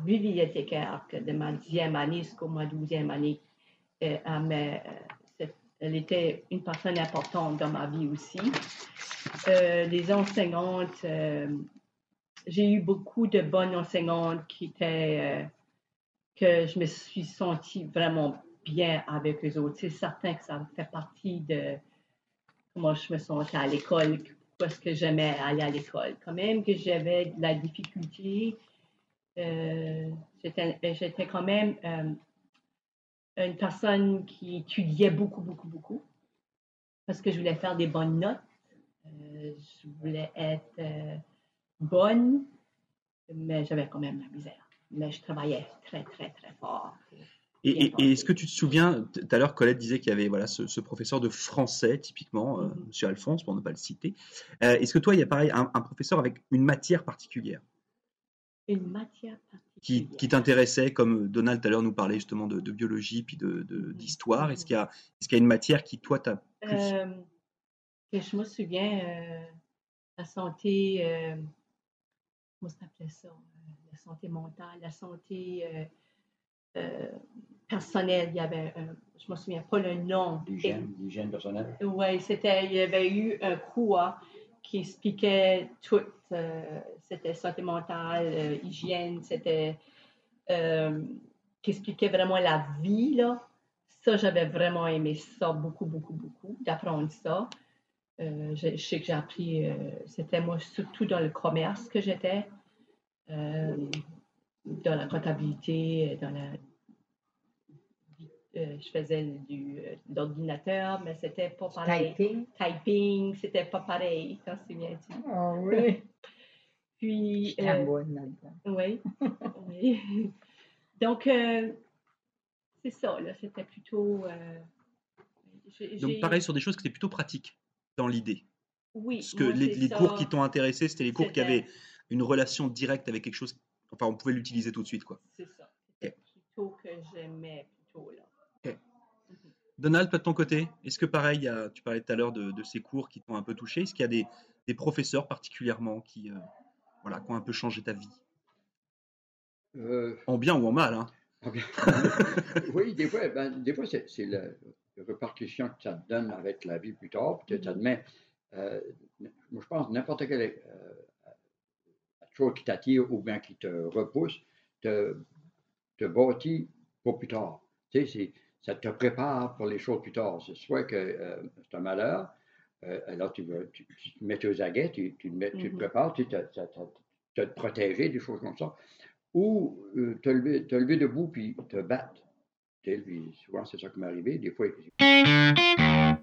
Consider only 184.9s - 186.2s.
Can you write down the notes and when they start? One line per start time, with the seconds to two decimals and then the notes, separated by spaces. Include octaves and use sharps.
185.01 C#4
185.26 D3
185.57 F4
185.79 D#2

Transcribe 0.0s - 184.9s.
bibliothécaire que de ma dixième année jusqu'au ma douzième année, elle, m'a- elle était une personne importante dans ma vie aussi. Euh, les enseignantes, euh, j'ai eu beaucoup de bonnes enseignantes qui étaient, euh, que je me suis sentie vraiment bien avec eux autres. C'est certain que ça fait partie de comment je me sentais à l'école, parce que j'aimais aller à l'école. Quand même que j'avais de la difficulté, euh, j'étais quand même euh, une personne qui étudiait beaucoup, beaucoup, beaucoup, parce que je voulais faire des bonnes notes. Euh, je voulais être euh, bonne, mais j'avais quand même la misère. Mais je travaillais très, très, très fort. Et, et- Bien et est-ce que tu te souviens, tout à l'heure Colette disait qu'il y avait voilà ce, ce professeur de français typiquement, euh, Mhm. Monsieur Alphonse pour ne pas le citer. Euh, est-ce que toi il y a pareil un, un professeur avec une matière particulière? Une matière qui, particulière. qui t'intéressait, comme Donald tout à l'heure nous parlait justement de, de biologie puis de de- d'histoire. Est-ce qu'il y a est-ce qu'il y a une matière qui toi t'a plus Euh, que je me souviens, euh, la santé, euh, comment ça s'appelait ça? euh, la santé mentale, la santé euh, euh, personnelle. Il y avait, un- je me souviens pas le nom. L'hygiène, personnelle. Oui, c'était, il y avait eu un cours qui expliquait tout, euh, c'était santé mentale, euh, hygiène, c'était, euh, qui expliquait vraiment la vie, là. Ça, j'avais vraiment aimé ça, beaucoup, beaucoup, beaucoup, d'apprendre ça. Euh, je, je sais que j'ai appris, euh, c'était moi surtout dans le commerce que j'étais, dans la comptabilité, dans la euh, je faisais du, euh, de l'ordinateur, mais c'était pas pareil. Typing. Typing, c'était pas pareil, t'en souviens-tu? Ah oui. Puis, J'étais euh, bonne là-dedans. oui, oui. Donc, euh, c'est ça, là, c'était plutôt... euh, j'ai- donc pareil sur des choses qui étaient plutôt pratiques dans l'idée. oui, Parce que moi, les, c'est les ça. cours qui t'ont intéressé, c'était les cours qui avaient une relation directe avec quelque chose. Enfin, on pouvait l'utiliser tout de suite quoi. C'est ça. C'était plutôt que j'aimais plutôt, là. Ok. Donald, toi de ton côté, est-ce que pareil, tu parlais tout à l'heure de, de ces cours qui t'ont un peu touché Est-ce qu'il y a des, des professeurs particulièrement qui, euh, voilà, qui ont un peu changé ta vie Euh, En bien ou en mal hein oui, des fois, ben, des fois c'est, le répercussion que ça te donne avec la vie plus tard. Puis tu admets, euh, moi je pense n'importe quelle euh, chose qui t'attire ou bien qui te repousse, te, te bâtit pour plus tard. Tu sais, c'est, ça te prépare pour les choses plus tard. C'est soit que euh, c'est un malheur, euh, alors tu, veux, tu, tu te mets aux aguets, tu, tu, te mets- tu te Mhm. prépares, tu te, te, te, te, te protéger, des choses comme ça. Ou euh, te, lever, te lever debout puis te battre. Puis souvent, c'est ça qui m'est arrivé. Des fois, je